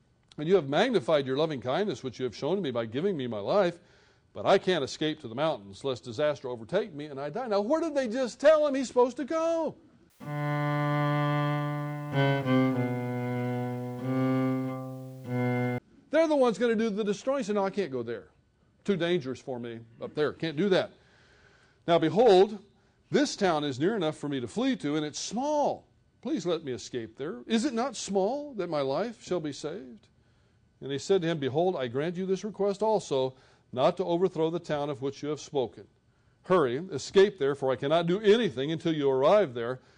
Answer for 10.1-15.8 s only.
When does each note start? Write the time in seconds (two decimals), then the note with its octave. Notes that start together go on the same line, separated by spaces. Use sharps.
10.25 D3
12.13 C#3
12.45 C3
12.77 B2
14.02 C3
15.27 B2